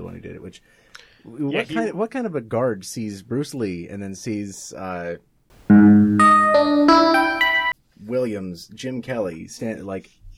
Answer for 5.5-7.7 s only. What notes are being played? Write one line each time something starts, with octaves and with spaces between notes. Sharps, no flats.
G#2
D#5
D4
E4
G5
B5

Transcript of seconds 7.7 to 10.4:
Williams, Jim Kelly, stand like